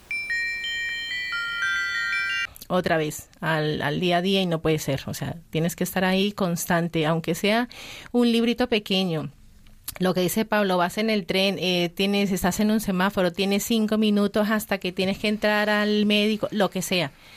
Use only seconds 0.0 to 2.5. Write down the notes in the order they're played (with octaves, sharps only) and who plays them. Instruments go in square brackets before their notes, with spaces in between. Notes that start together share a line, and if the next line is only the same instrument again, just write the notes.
[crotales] D7
A#6
G7
A#6
B6
F6
G6
B6
A#6
D7
F7